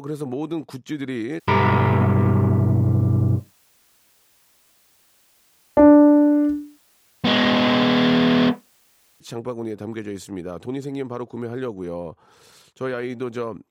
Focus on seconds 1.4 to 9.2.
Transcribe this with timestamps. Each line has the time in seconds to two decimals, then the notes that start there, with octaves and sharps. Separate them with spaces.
1.48 B1 G2 G4 A4 A#5 B5
5.77 D4
7.25 G#3 B3